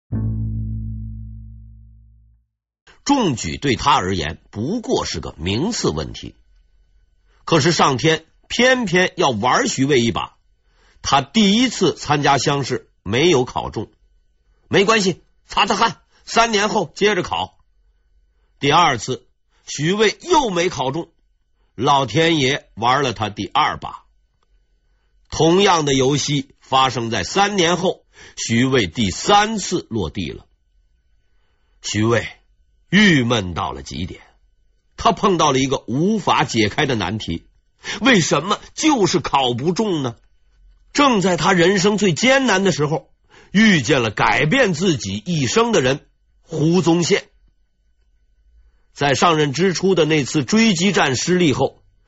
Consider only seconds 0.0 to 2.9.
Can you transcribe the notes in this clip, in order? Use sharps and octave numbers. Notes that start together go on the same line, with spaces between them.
A#1 A2 D#3 A3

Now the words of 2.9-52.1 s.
中举对他而言不过是个名次问题。可是上天偏偏要玩徐渭一把，他第一次参加乡试没有考中，没关系，擦擦汗，三年后接着考。第二次，徐渭又没考中，老天爷玩了他第二把。同样的游戏发生在三年后，徐渭第三次落地了。徐渭郁闷到了极点。他碰到了一个无法解开的难题：为什么就是考不中呢？正在他人生最艰难的时候，遇见了改变自己一生的人——胡宗宪。在上任之初的那次追击战失利后，